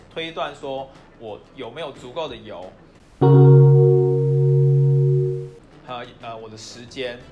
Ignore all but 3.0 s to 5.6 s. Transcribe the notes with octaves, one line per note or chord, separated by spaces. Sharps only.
C#3 F#4 A#4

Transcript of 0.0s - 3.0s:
推断说我有没有足够的油。